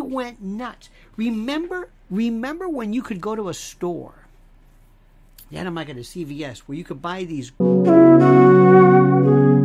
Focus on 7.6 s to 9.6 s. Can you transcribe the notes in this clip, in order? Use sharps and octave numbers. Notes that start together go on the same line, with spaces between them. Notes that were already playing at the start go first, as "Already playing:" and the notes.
Already playing: C#3 F#3 B3
F#4
E4
F#4
G#4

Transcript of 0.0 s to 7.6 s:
went nuts. Remember, remember when you could go to a store, then I'm like at a CVS, where you could buy these